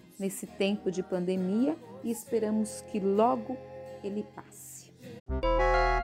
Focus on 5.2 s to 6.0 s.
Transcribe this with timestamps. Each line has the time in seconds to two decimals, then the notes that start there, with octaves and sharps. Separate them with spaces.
5.29 C2 C3
5.43 E1 E4 C5
5.59 F#4 E5 G#5
5.74 F5 F6